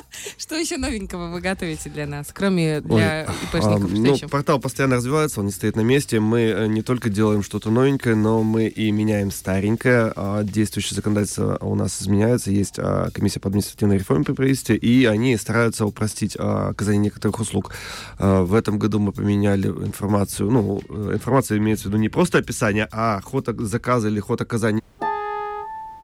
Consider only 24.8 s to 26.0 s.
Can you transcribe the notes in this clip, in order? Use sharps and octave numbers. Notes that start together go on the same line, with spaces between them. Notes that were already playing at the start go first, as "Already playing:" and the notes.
G#4 A5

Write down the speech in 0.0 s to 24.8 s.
Что еще новенького вы готовите для нас, кроме для а, ИПшников? Что ну, еще? портал постоянно развивается, он не стоит на месте. Мы э, не только делаем что-то новенькое, но мы и меняем старенькое. А Действующее законодательство у нас изменяется. Есть а, комиссия по административной реформе при правительстве, и они стараются упростить а, оказание некоторых услуг. А, В этом году мы поменяли информацию. Ну, э, информация имеется в виду не просто описание, а ход заказа или ход оказания